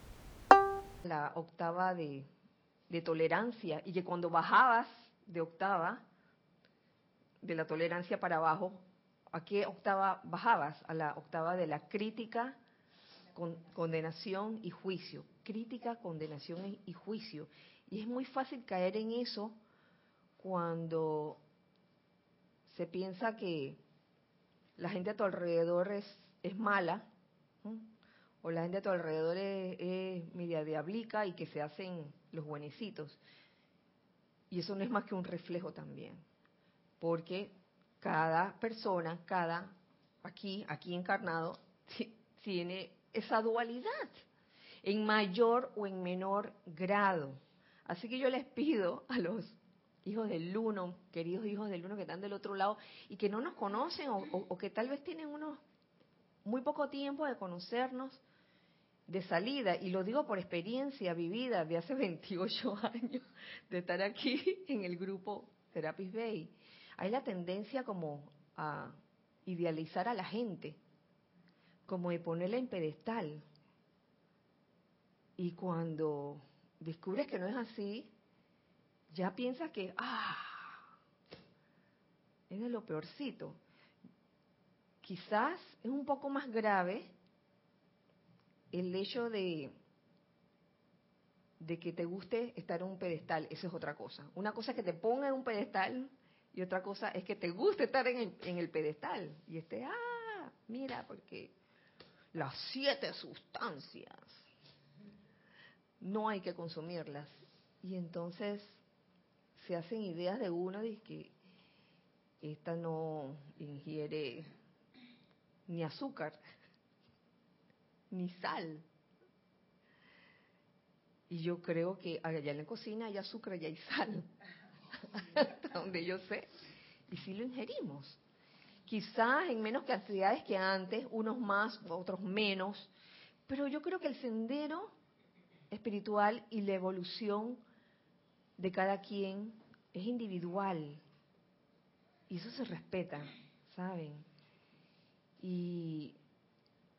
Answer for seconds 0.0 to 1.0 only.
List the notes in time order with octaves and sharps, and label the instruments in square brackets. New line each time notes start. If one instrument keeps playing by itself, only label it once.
[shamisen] G4